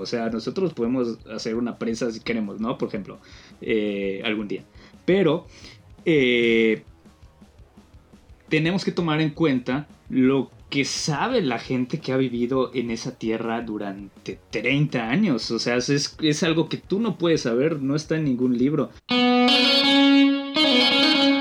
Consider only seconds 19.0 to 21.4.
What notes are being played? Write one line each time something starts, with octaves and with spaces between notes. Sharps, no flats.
B3
C#4
B3
C#4
C#4
D#4
C#4
B3
C#4
C#4
D#4
C#4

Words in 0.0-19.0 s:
O sea, nosotros podemos hacer una presa si queremos, ¿no? Por ejemplo, eh, algún día. Pero eh, tenemos que tomar en cuenta lo que sabe la gente que ha vivido en esa tierra durante 30 años. O sea, es, es algo que tú no puedes saber, no está en ningún libro.